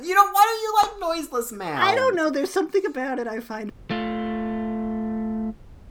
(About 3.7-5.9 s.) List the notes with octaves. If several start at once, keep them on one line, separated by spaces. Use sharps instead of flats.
A3 F4